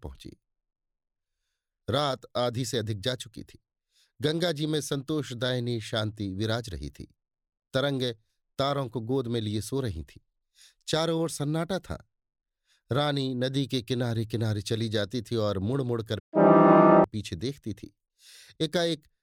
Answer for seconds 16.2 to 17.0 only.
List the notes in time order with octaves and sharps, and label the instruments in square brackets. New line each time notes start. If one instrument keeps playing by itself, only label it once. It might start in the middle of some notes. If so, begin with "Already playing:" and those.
[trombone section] E3 F3 G3 C4 D4 D#4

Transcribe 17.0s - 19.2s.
पीछे देखती थी। एकाएक